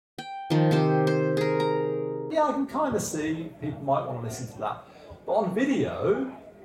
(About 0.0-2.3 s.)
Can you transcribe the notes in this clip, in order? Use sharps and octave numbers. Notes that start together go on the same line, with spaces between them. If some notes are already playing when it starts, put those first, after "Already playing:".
G5
D#3 F3
C3 G4 C5
C5
G#4 A#4
A#5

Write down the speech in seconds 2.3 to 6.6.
Yeah, I can kind of see people might want to listen to that. But on video,